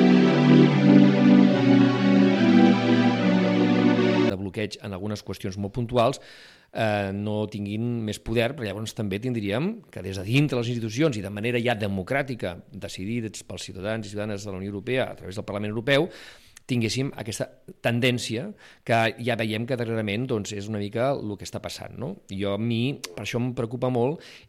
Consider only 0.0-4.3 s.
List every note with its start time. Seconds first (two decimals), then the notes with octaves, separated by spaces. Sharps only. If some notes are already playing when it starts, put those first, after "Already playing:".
Already playing: D3 F#3 B3 E4 G4
0.63 C#3 G3 B3 D4
1.45 B2 G3 C#4 F#4
2.28 A#2 G3 B3 E4 G4
3.10 A#2 F#3 B3 D4
3.92 A#2 F#3 A#3 D4 F#4